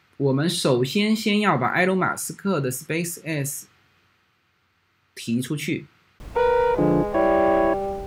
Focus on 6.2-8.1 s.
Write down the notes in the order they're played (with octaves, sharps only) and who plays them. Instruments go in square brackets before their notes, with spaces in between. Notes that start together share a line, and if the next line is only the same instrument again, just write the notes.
[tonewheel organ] A#4 [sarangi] B4
[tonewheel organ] D3 F3 [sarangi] G#3
[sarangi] G3 [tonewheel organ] E4 C#5